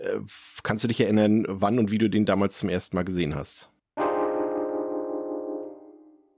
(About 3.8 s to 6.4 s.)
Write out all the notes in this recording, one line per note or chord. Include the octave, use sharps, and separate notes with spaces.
D4 D#4 F4 G4 G#4 C5